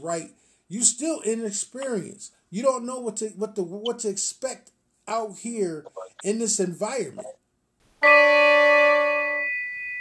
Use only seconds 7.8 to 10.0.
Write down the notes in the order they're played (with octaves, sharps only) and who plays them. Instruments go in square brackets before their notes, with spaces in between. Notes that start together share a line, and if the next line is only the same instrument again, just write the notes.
[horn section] D4 C#5 D5 [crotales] B6 D#7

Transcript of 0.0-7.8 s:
right, you still inexperienced. You don't know what to what to what to expect out here in this environment.